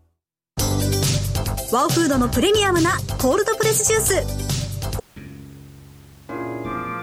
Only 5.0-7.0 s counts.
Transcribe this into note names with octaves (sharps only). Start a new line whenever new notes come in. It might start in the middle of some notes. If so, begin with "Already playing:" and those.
C#2 F#2 C#3
A#2 C#4 D4 E4 G#4
E1 F3 A3 B3 D6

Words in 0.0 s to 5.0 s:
ワオフードのプレミアムなコールドプレスジュース。